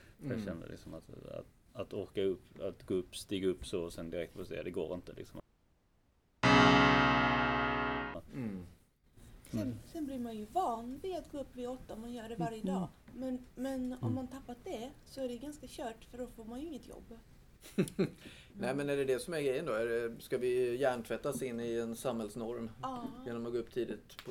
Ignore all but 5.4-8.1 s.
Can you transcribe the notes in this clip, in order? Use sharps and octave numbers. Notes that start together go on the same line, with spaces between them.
B1 C#3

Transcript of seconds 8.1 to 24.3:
Att, Mm. Sen, sen blir man ju van vid att gå upp vid åtta om man gör det varje dag. Men, men om man tappat det så är det ganska kört för då får man ju inget jobb. Nej men är det det som är grejen då? Är det, ska vi hjärntvättas in i en samhällsnorm Ja, genom att gå upp tidigt,